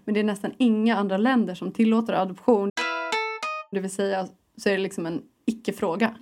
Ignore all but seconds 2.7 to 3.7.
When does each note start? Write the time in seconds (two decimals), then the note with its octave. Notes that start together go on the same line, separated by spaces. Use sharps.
2.77 E4 B4 E5 F5
3.12 A4
3.43 D#5